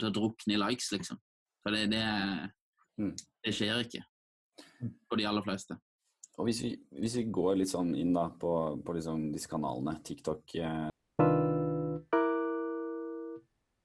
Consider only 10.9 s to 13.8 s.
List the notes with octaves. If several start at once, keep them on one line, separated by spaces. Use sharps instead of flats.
C2 D#3 D4 F4 B4 E6
E4 A#4 D6 F#6